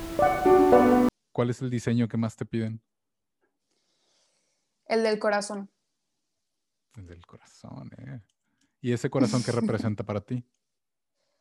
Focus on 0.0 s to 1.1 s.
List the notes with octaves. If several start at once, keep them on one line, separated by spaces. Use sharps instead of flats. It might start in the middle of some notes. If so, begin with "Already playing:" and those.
Already playing: E4
D5 F#5
D4 F#4
D4
B3 B4 D5 F#5
A3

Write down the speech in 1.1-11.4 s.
¿Cuál es el diseño que más te piden? El del corazón. El del corazón, ¿eh? ¿Y ese corazón qué representa para ti?